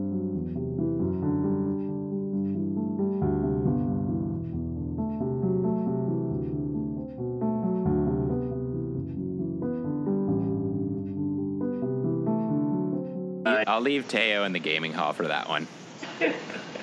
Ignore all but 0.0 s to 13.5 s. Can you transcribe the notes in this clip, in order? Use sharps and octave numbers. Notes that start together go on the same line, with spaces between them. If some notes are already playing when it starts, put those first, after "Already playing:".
Already playing: G2 C4
F#3
E2
C3
E3
F#2
D3
G3
D4
D3
G3
G2
E3
A3
G3
D2
C3
G1
G2
E3
E1
E2
D3
A3
C3
F#3
A3
C3
E3
D2
D3
A3
C4
B2
A3
F#3
D2
C3
B3
C3
E3
F#1
F#2
E3
B3
D3
G3
A1
G2
D3
G2
D3
G3
B3
C3
E3
A3
D3
F#3
C4
F#3